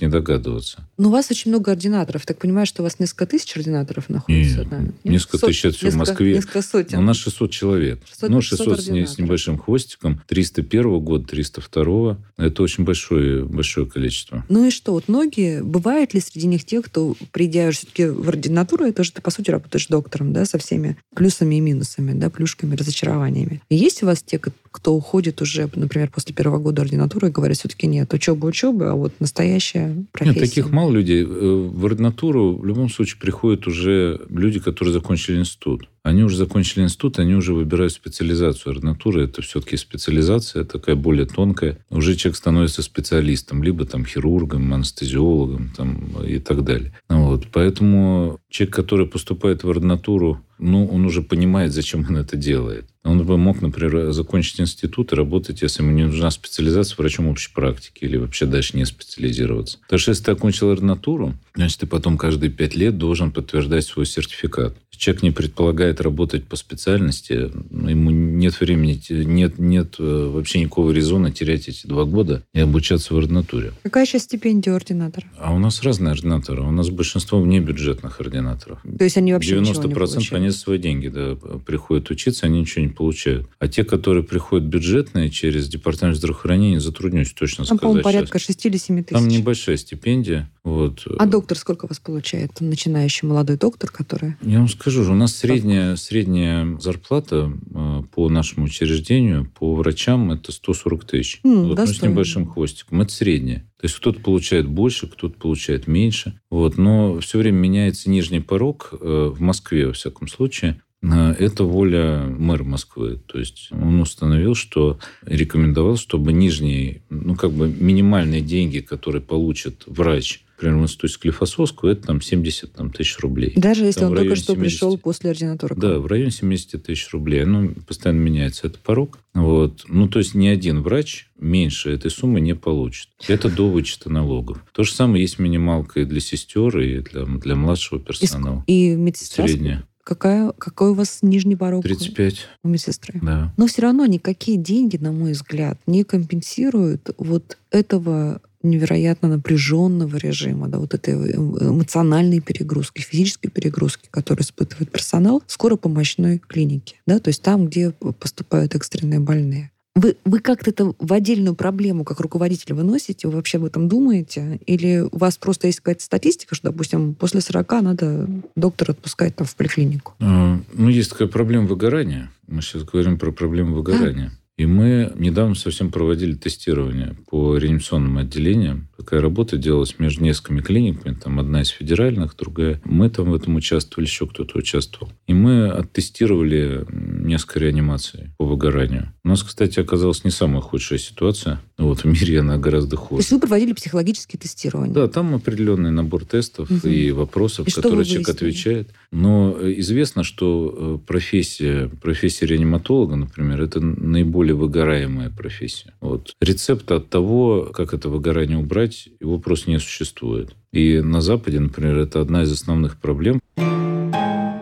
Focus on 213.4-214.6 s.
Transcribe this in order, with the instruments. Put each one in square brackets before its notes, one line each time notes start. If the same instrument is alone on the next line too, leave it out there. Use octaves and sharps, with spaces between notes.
[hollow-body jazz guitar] D3 F4 D5 [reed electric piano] E3
[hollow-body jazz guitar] A2 G#3 G#5 [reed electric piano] G5